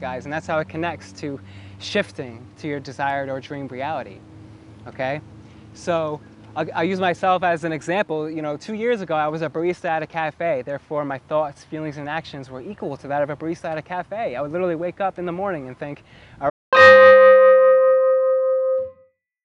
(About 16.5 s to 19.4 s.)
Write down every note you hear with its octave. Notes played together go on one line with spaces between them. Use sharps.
C5 D#6 A#6